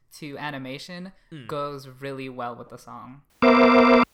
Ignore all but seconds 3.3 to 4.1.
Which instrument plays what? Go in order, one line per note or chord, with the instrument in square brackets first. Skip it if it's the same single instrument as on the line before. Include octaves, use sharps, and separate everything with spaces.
[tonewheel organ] B3 A#4 C5 E5 D6